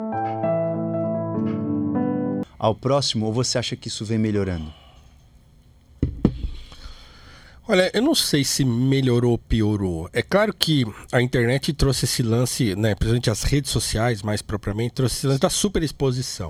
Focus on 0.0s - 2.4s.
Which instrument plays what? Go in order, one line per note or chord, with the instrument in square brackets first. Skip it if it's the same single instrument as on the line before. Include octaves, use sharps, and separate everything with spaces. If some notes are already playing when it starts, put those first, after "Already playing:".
Already playing: [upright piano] A3
[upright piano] A2 [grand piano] G5
[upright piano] E3 [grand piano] E5
[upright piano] A2 [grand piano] E5
[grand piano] E5
[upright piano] A2
[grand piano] E4
[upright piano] G1 [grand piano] A3
[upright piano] G2
[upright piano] G1 [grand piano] B3
[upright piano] G3